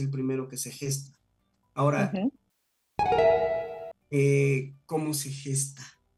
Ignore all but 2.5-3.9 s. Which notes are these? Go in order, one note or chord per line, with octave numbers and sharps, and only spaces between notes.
G#5
F#5
A#4
E5